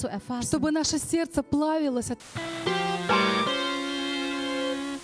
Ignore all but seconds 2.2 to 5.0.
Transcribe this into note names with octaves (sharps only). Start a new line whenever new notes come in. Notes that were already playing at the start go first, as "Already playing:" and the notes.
B1 E4
F3 F#4 G4
A2 G3 A#4 B4 A#5 C6 D6
C#4 F4 C5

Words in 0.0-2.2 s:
zu erfassen, чтобы наше сердце плавилось от